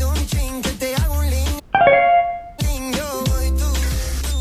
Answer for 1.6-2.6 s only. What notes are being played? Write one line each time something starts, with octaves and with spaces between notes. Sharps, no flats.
G5
F5
C#5
F5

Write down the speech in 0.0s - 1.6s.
un ching, que te hago un ling